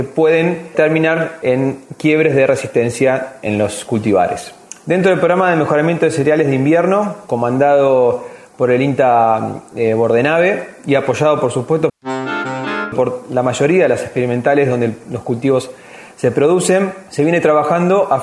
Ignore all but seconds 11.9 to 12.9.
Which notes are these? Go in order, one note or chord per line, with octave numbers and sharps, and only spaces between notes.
C3
G#3 D4 F4 A4
C3
G#3 D4 F4 A4